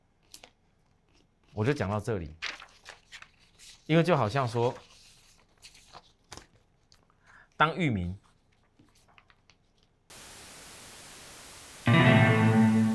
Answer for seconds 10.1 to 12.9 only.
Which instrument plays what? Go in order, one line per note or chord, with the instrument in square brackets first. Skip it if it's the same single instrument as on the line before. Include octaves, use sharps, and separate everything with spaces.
[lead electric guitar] A#2
E3
B2
A3
A2